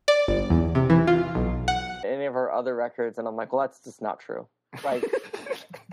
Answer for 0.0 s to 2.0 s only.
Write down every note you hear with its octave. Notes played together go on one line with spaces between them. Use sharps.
D5
G1
E2
C3
E3
F4
B1
F#5